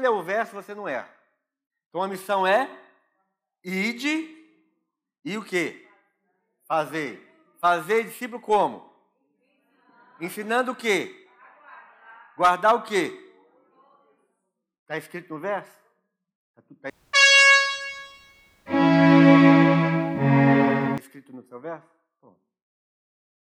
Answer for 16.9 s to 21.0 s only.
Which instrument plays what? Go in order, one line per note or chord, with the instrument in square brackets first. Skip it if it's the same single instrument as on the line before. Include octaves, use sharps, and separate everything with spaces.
[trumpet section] C#5
[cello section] E3 C#4 E4
C#3 A#3